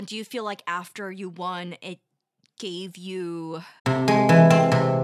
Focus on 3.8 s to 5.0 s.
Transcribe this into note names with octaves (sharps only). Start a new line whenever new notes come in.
C3
G#3
E3
C4
C3